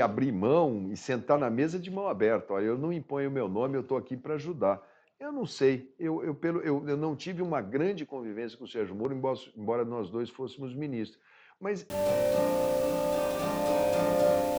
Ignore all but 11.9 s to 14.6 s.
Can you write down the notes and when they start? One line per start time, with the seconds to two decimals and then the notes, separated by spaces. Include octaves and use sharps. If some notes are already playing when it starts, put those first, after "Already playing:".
Already playing: G2 G3 D4 G4
12.05 A#2 C4
12.32 F3 G#3 D4
12.59 A#2
12.77 D4
12.86 F3 G#3
13.12 G#2 D#4 G4
13.30 G4
13.38 F3 G#3 D4 F4
13.66 G#2 C4 D#4
13.92 F3 G#3 D4 F4
14.19 G2 D4 F4